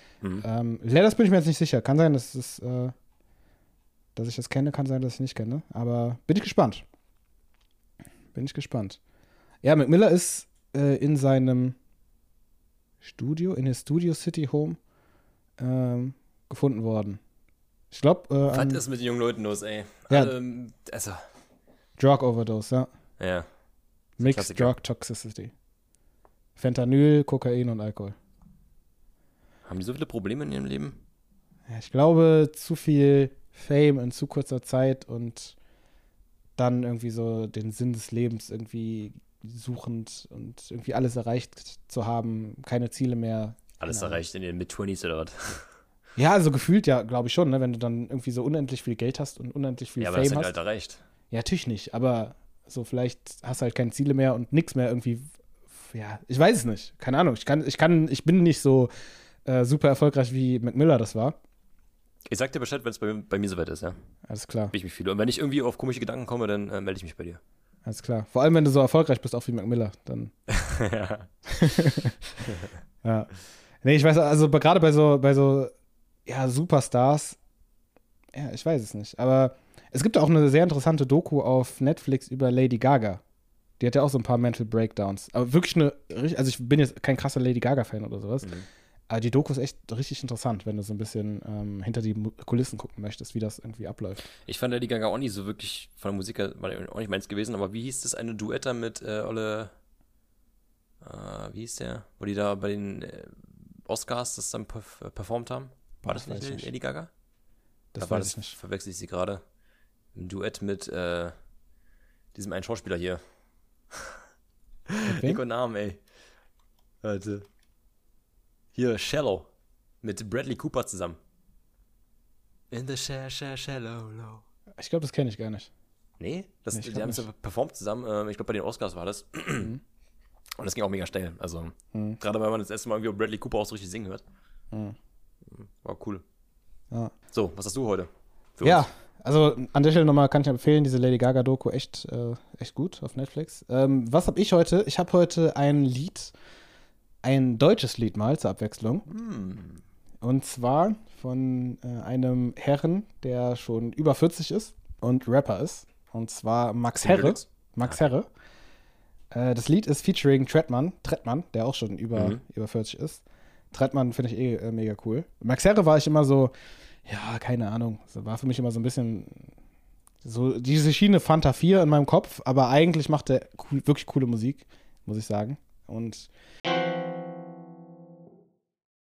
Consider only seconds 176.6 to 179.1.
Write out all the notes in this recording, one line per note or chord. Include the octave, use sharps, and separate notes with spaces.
E3 F3 C4 F#4 C5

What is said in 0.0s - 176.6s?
Mhm. Ähm, Letters bin ich mir jetzt nicht sicher. Kann sein, dass, es, äh, dass ich das kenne, kann sein, dass ich nicht kenne. Aber bin ich gespannt. Bin ich gespannt. Ja, Mac Miller ist äh, in seinem Studio, in his Studio City Home ähm, gefunden worden. Ich glaube, äh, Was ist mit den jungen Leuten los, ey? Ja. Ähm, also, Drug Overdose, ja. ja. Mixed. Drug Toxicity. Fentanyl, Kokain und Alkohol. Haben die so viele Probleme in ihrem Leben? Ja, ich glaube, zu viel Fame in zu kurzer Zeit und dann irgendwie so den Sinn des Lebens irgendwie suchend und irgendwie alles erreicht zu haben, keine Ziele mehr. Alles Ahnung. erreicht in den Mid-20s oder was? Ja, also gefühlt ja, glaube ich schon, ne, wenn du dann irgendwie so unendlich viel Geld hast und unendlich viel Ja, aber das Fame hat hast. halt erreicht. Ja, natürlich nicht, aber so vielleicht hast du halt keine Ziele mehr und nichts mehr irgendwie. Ja, ich weiß es nicht. Keine Ahnung. Ich kann, ich kann, ich bin nicht so äh, super erfolgreich wie Mac Miller das war. Ich sag dir Bescheid, wenn es bei, mir- bei mir soweit ist, ja. Alles klar. Ich mich fühle. Und wenn ich irgendwie auf komische Gedanken komme, dann äh, melde ich mich bei dir. Alles klar. Vor allem, wenn du so erfolgreich bist, auch wie Mac Miller, dann. ja. Nee, ich weiß, also gerade bei so, bei so, ja, Superstars, ja, ich weiß es nicht. Aber es gibt auch eine sehr interessante Doku auf Netflix über Lady Gaga. Die hat ja auch so ein paar Mental Breakdowns. Aber wirklich eine, richtig- also ich bin jetzt kein krasser Lady Gaga-Fan oder sowas. Aber die Doku ist echt richtig interessant, wenn du so ein bisschen ähm, hinter die Kulissen gucken möchtest, wie das irgendwie abläuft. Ich fand Lady Gaga auch nicht so wirklich von der Musik her, war auch nicht meins gewesen, aber wie hieß das eine Duetter mit äh, Olle, äh, wie hieß der? Wo die da bei den äh, Oscars das dann perf performt haben? War das, Das nicht ich nicht. Lady Gaga? Das Da war das, ich nicht. verwechsel ich sie gerade. Ein Duett mit äh, diesem einen Schauspieler hier. Nico Namen, ey. Warte. Hier, Shallow. Mit Bradley Cooper zusammen. In the share, share, shallow, low. Ich glaube, das kenne ich gar nicht. Nee, das, Nee, die haben es performt zusammen. Ähm, ich glaube, bei den Oscars war das. Mhm. Und das ging auch mega steil. Also, gerade weil man das erste Mal irgendwie Bradley Cooper auch so richtig singen hört. Mhm. War cool. Ja. So, was hast du heute? Für Ja, uns? also an der Stelle nochmal kann ich empfehlen, diese Lady Gaga-Doku echt, äh, echt gut auf Netflix. Ähm, was habe ich heute? Ich habe heute ein Lied, ein deutsches Lied mal zur Abwechslung. Hm. Und zwar von äh, einem Herren, der schon über 40 ist und Rapper ist. Und zwar Max Herre. Max Herre. Äh, das Lied ist featuring Trettmann, Trettmann, der auch schon über, Mhm. über 40 ist. Trettmann finde ich eh äh, mega cool. Max Herre war ich immer so, ja, keine Ahnung. So war für mich immer so ein bisschen so diese Schiene Fanta 4 in meinem Kopf, aber eigentlich macht er cool, wirklich coole Musik, muss ich sagen. Und